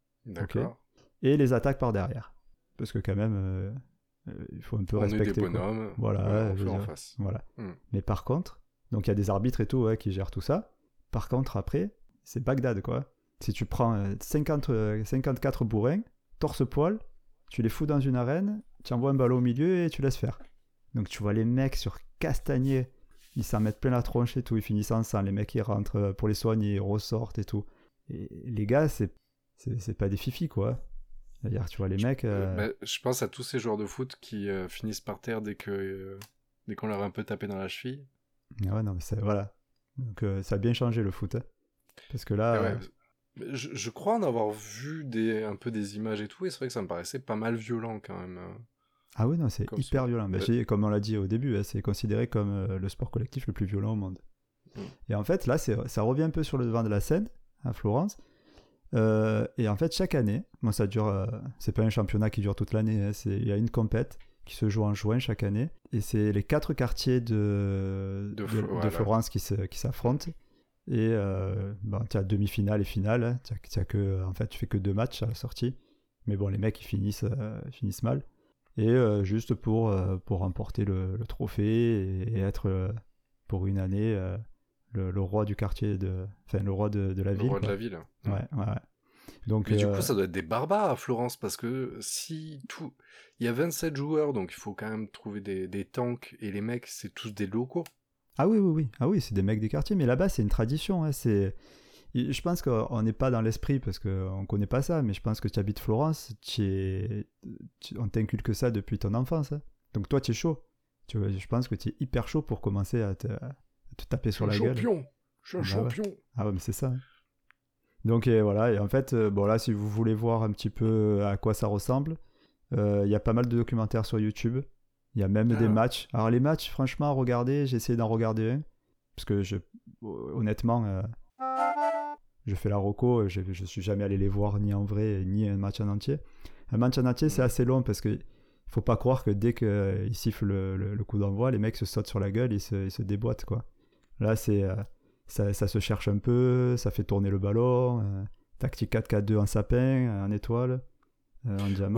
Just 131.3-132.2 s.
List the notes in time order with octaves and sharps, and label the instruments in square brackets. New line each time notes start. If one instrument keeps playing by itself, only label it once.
[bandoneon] C4
[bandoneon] D4 [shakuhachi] F5
[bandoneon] D4
[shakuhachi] E5
[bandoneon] D4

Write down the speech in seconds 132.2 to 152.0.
je fais la roco, je, je suis jamais allé les voir ni en vrai, ni un match en entier. Un match en entier, c'est assez long parce que faut pas croire que dès qu'ils sifflent le, le- le coup d'envoi, les mecs se sautent sur la gueule, ils se, ils se déboîtent, quoi. Là, c'est... euh, ça, ça se cherche un peu, ça fait tourner le ballon. Euh, tactique 4-4-2 en sapin, en étoile, euh, en diamant.